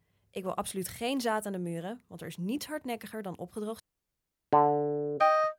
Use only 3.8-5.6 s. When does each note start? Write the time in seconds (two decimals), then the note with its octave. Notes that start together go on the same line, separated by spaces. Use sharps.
4.53 D3
5.21 D#5 G5